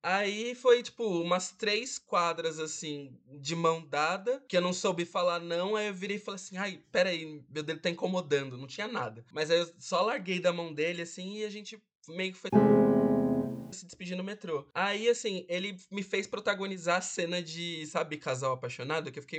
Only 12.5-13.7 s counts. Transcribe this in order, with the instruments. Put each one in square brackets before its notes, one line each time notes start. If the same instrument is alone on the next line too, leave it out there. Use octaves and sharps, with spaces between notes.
[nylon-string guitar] E2 C3 G#3 A3 G#5